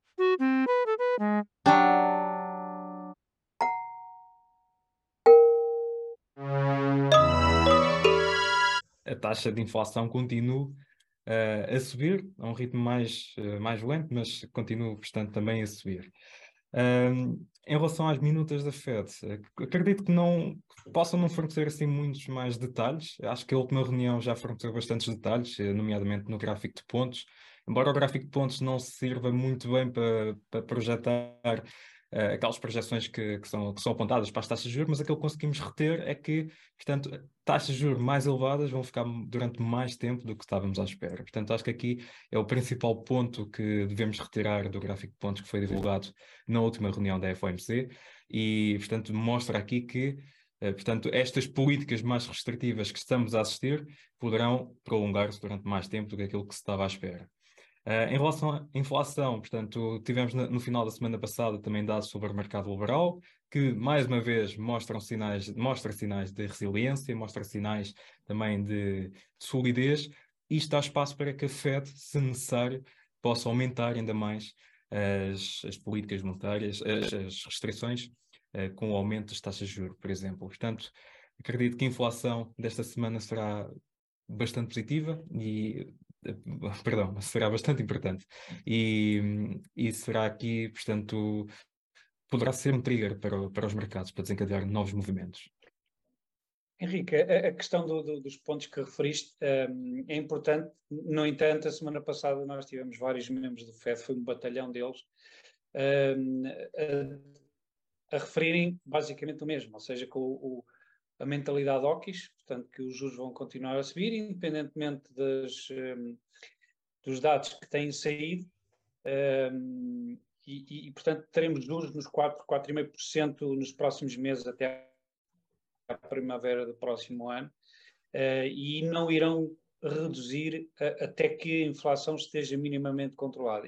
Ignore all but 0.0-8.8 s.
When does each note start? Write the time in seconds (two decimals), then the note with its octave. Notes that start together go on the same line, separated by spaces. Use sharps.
0.18 F#4
0.39 C4
0.67 B4
0.86 A4
0.99 B4
1.19 G#3
1.66 F#3 D4 G4 D5 A5
3.61 F#5 A#5
5.26 A#4 G5
6.36 C#3
7.12 E2 D#5 B5 D#6 E6
7.66 C#5 D5 C#6 D#6
8.04 G4 A4 B5 F6 G#6 D#7